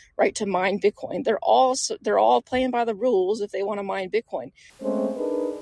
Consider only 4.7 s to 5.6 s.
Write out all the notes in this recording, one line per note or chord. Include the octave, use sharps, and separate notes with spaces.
G#3 A3 C4 C#4 C5
D4 D#4 G#4 A#4 B4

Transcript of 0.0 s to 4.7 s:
right to mine bitcoin. They're all they're all playing by the rules if they want to mine bitcoin.